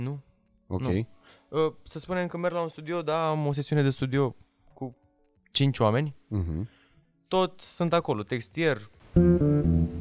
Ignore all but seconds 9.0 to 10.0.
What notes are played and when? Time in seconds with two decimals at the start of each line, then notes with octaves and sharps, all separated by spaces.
9.16 E2 F3
9.41 D3
9.64 E2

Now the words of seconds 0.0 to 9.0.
Nu. Ok. Nu. Uh, să spunem că merg la un studio, da, am o sesiune de studio cu 5 oameni. Uh-huh. Toți sunt acolo, textier,